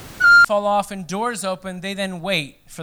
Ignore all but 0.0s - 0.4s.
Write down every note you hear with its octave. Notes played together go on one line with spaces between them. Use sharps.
F#6
F6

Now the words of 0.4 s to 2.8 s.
fall off and doors open, they then wait for